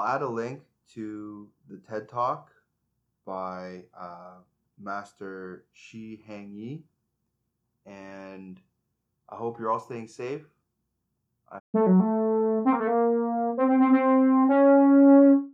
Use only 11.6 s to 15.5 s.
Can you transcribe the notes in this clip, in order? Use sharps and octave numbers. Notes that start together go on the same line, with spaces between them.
A3
F#3
A3
C4
A#3
A3
A#3
C4
C4
C4
C4
C#4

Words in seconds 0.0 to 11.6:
add a link to the TED Talk by uh, Master Shi Heng Yi. And I hope you're all staying safe. I